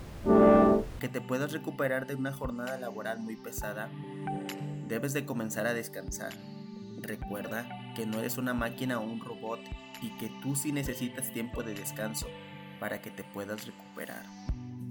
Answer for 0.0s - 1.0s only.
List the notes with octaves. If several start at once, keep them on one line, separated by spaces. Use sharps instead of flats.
F#2 A2 C3 G3 A3 D4